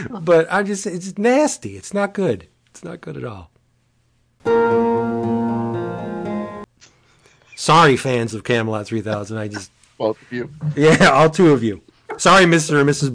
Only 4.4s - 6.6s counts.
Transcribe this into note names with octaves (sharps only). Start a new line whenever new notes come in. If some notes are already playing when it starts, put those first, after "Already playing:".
A#2 F4 A#4
A#2
A#2
A#2
G#3
F3
G#3
G#3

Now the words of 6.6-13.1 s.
Sorry, fans of Camelot 3000. I just Both of you. yeah, all two of you. Sorry, Mr. and Mrs.